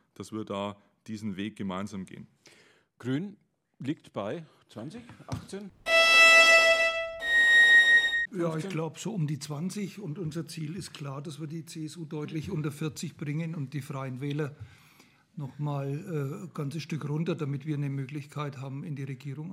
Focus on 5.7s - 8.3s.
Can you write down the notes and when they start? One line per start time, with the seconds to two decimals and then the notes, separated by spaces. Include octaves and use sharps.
5.90 E5
7.25 A#6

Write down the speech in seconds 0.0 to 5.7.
dass wir da diesen Weg gemeinsam gehen. Grün liegt bei 20, 18?